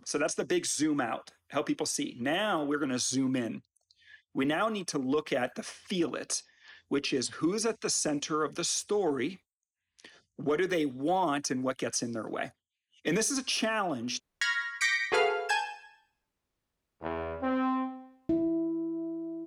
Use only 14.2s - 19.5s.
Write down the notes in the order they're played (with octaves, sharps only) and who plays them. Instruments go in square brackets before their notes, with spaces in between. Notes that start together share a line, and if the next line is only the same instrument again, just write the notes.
[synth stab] B5 C#6 F6 G#6 A#6
D6 G6 A#6 B6 C#7 D7
F#4 G#4 A4 B4 F5 F6
G#5 A5 G6 G#6 E7
[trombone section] E2
C4
[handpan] E4